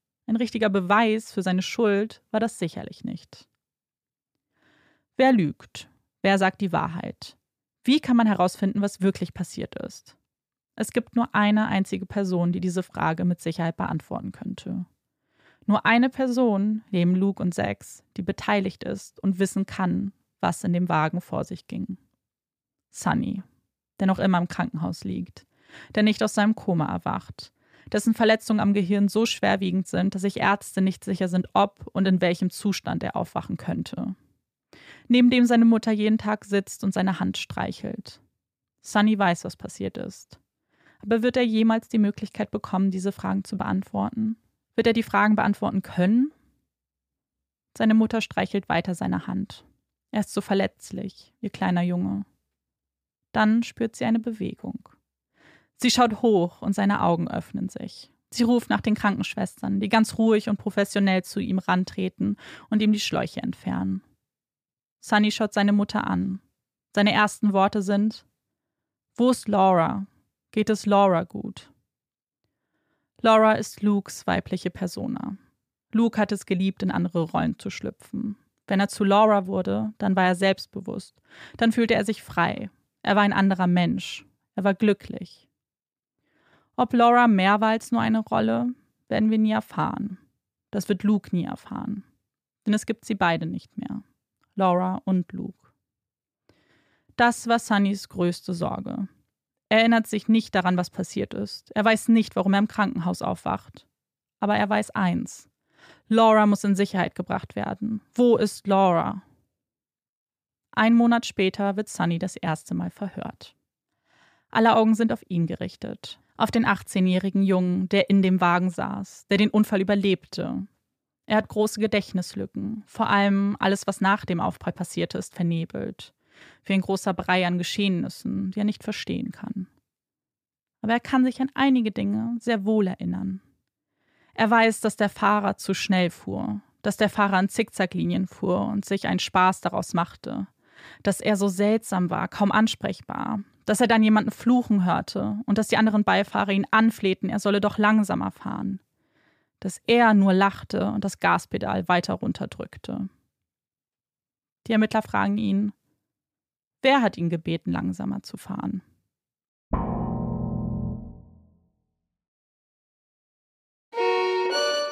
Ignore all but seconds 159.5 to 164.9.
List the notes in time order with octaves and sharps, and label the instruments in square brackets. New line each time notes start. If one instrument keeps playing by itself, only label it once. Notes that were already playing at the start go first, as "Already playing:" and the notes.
[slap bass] E1 A#1 A#2 G#3
[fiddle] F#4 A#4
D5 F#6